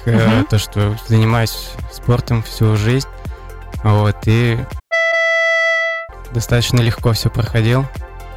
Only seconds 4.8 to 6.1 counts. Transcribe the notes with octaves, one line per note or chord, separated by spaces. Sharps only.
E5
E5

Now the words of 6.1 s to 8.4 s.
достаточно легко все проходил.